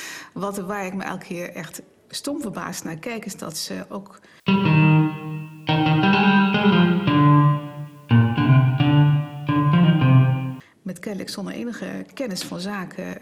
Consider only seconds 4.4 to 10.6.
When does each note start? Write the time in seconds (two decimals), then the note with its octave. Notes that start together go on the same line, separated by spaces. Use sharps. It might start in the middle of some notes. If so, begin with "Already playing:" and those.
4.48 G3
4.65 D#3
5.69 D#3
5.86 D#3
6.03 G3
6.13 G#3
6.23 G3
6.54 G#3
6.63 G3
6.72 F3
7.07 D3
8.11 A#2
8.38 D3
8.45 C3
8.80 D3
9.49 D3
9.73 F3
9.83 D#3
10.01 C3